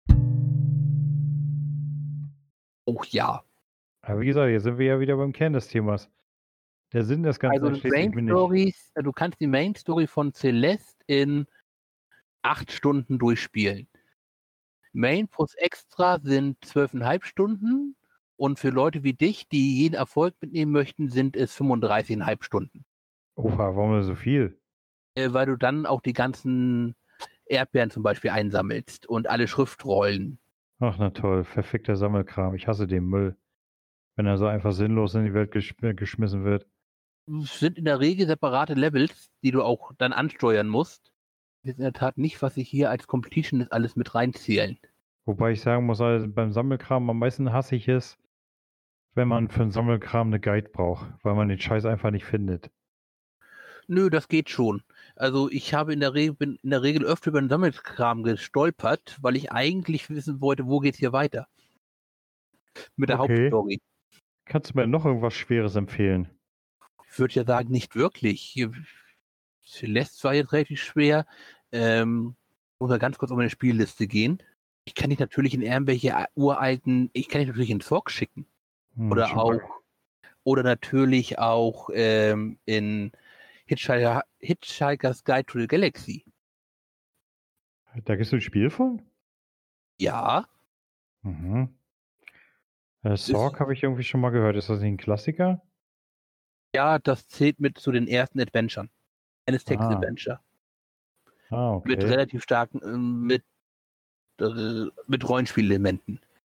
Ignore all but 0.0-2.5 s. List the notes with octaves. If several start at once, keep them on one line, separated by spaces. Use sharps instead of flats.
B2 D3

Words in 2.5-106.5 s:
Oh ja. Aber wie gesagt, hier sind wir ja wieder beim Kern des Themas. Der Sinn des Ganzen also Main Stories, du kannst die Main Story von Celeste in acht Stunden durchspielen. Main plus Extra sind zwölfeinhalb Stunden und für Leute wie dich, die jeden Erfolg mitnehmen möchten, sind es 35,5 Stunden. Oha, warum so viel? Äh, weil du dann auch die ganzen Erdbeeren zum Beispiel einsammelst und alle Schriftrollen. Ach, na toll, verfickter Sammelkram. Ich hasse den Müll. Wenn er so einfach sinnlos in die Welt gesch geschmissen wird. Sind in der Regel separate Levels, die du auch dann ansteuern musst. Das ist in der Tat nicht, was ich hier als Completionist alles mit reinzählen. Wobei ich sagen muss, also beim Sammelkram am meisten hasse ich es, wenn man für einen Sammelkram eine Guide braucht, weil man den Scheiß einfach nicht findet. Nö, das geht schon. Also ich habe in der Regel bin in der Regel öfter über den Sammelkram gestolpert, weil ich eigentlich wissen wollte, wo geht's hier weiter. Mit der okay. Hauptstory. Kannst du mir noch irgendwas Schweres empfehlen? Ich würde ja sagen, nicht wirklich. Celeste war jetzt relativ schwer. Ähm, muss mal ganz kurz um meine Spielliste gehen. Ich kann dich natürlich in irgendwelche uralten, ich kann dich natürlich in Fork schicken. Hm, oder auch, oder natürlich auch ähm, in Hitchhiker, Hitchhiker's Guide to the Galaxy. Da gibt es ein Spiel von? Ja. Mhm. Äh, Sorg habe ich irgendwie schon mal gehört. Ist das nicht ein Klassiker? Ja, das zählt mit zu den ersten Adventuren. Eines Text-Adventure. Ah. ah, okay. Mit relativ starken, äh, mit, äh, mit Rollenspielelementen.